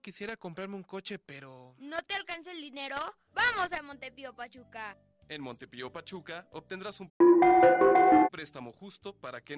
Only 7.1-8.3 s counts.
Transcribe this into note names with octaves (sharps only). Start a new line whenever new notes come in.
F4
F#5
C5
G4
F#5
D#4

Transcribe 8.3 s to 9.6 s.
préstamo justo para que